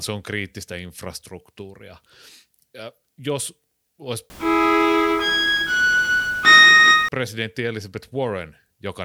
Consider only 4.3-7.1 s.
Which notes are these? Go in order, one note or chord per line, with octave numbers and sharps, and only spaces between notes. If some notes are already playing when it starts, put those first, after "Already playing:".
E4 G#4
G#6
F#6
D#6 A#6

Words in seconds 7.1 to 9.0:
presidentti Elizabeth Warren, joka